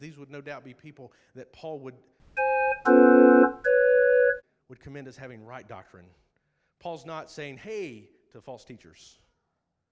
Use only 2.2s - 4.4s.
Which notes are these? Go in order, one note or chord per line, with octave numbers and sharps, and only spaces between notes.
C5 G#5
B3 C#4 F4 A4 B4 C5
B4 C#5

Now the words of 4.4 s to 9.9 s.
would commend as having right doctrine. Paul's not saying, hey, to false teachers.